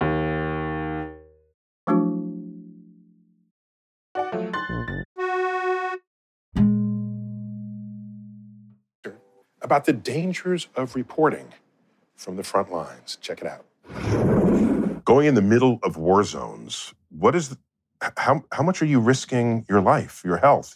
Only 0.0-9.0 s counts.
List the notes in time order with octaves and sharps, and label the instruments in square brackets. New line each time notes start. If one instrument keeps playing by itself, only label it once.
[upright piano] D#2
[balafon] F3 F#3 A3 D4 E4 F#4
[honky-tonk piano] F#4 D5 F#5
F3 F#3 A3
C6 F#6 A6
[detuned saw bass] A#1
[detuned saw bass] F#1 [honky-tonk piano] A6
[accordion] F#4
[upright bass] A#2 G#3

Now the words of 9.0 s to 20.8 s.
her about the dangers of reporting from the front lines. Check it out. Going in the middle of war zones, what is the, how how much are you risking your life, your health,